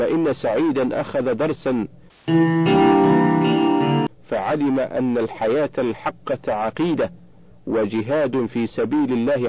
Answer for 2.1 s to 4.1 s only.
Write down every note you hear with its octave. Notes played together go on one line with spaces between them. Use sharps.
E3
G3 A#3 D4
E3
G3 A#3 D4
D3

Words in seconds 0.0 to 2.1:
إن سعيدا أخذ درسا